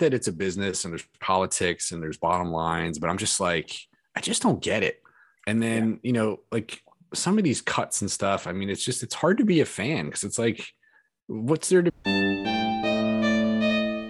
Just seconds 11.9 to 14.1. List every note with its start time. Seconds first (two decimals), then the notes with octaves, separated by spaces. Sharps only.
12.05 G2 A5
12.44 A2 G5
12.83 A2 D#5
13.22 D5
13.61 D#5